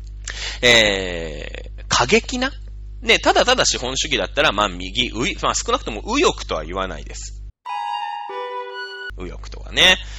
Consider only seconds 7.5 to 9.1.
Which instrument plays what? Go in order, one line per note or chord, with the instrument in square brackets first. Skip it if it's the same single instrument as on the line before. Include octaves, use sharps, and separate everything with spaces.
[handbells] G#5 B5 [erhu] A#5
[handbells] G4 [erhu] B4
[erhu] F#6